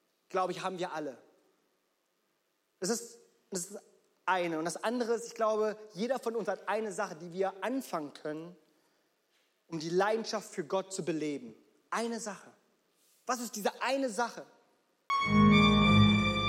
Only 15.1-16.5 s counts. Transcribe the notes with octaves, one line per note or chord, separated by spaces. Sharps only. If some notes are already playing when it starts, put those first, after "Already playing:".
Already playing: C#6
A#1 G#2 D#3 G#3
D6
A1 G#2 F3 D6
D6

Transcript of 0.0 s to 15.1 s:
glaube ich, haben wir alle. Das ist, das ist eine. Und das andere ist, ich glaube, jeder von uns hat eine Sache, die wir anfangen können, um die Leidenschaft für Gott zu beleben. Eine Sache. Was ist diese eine Sache?